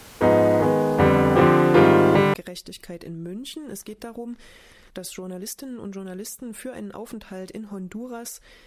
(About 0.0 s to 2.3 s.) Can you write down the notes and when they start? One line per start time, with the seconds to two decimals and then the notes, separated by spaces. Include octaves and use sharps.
0.21 G#2 F3 B3 D#4
0.60 D#3 G#3 B3
0.98 F2 D3 G3 B3
1.36 D3 F3 C4 G4
1.74 G#2 D#3 G3 C4 F4
2.14 D3 G3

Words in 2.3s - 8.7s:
Gerechtigkeit in München. Es geht darum, dass Journalistinnen und Journalisten für einen Aufenthalt in Honduras